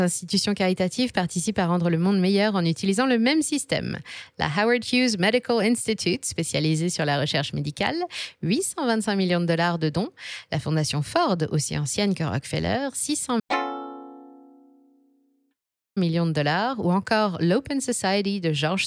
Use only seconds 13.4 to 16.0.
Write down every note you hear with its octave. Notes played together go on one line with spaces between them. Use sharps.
B3 C#4 F4 A4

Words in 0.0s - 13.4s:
institutions caritatives participent à rendre le monde meilleur en utilisant le même système. La Howard Hughes Medical Institute, spécialisée sur la recherche médicale, 825 millions de dollars de dons. La Fondation Ford, aussi ancienne que Rockefeller, 600